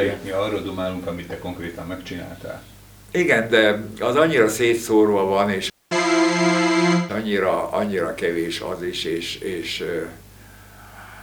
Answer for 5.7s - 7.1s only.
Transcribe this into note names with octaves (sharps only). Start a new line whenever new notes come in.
F3 E4 C7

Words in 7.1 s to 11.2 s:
annyira, annyira kevés az is, és, és uh,